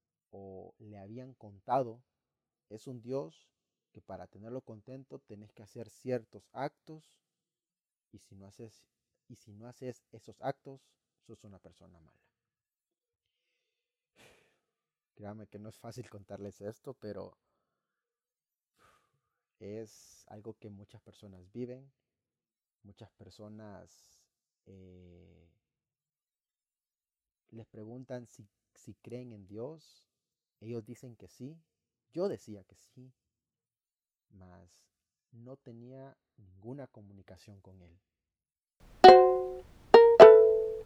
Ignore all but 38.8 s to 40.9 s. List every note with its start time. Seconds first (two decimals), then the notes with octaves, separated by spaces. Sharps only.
39.04 F#4 C5
39.94 A#4
40.20 A4 B4 E5